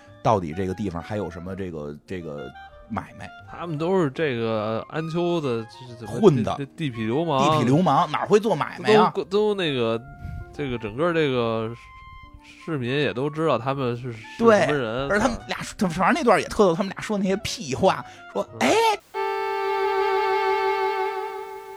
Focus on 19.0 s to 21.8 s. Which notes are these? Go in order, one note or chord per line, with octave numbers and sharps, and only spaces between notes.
G4 A4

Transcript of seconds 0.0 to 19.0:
到底这个地方还有什么这个这个买卖。他们都是这个安丘的混的地痞流氓，地痞流氓哪会做买卖呀？都都那个这个整个这个市民也都知道他们是什么人，而他们俩，他反正那段也特逗，他们俩说那些屁话，说哎，